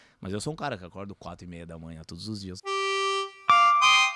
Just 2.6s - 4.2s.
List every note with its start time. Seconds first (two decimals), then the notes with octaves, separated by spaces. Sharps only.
2.66 G4
3.50 F5 D6
3.82 G5 C6 D#6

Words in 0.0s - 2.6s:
Mas eu sou um cara que acordo quatro e meia da manhã todos os dias.